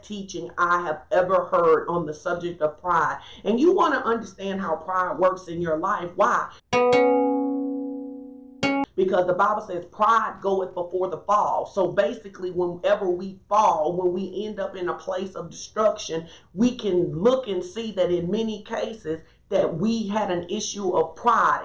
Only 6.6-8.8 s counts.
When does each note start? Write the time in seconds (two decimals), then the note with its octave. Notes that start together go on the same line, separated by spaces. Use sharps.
6.73 B3
6.92 C#4
8.63 C#4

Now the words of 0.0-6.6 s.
teaching I have ever heard on the subject of pride. And you want to understand how pride works in your life. Why?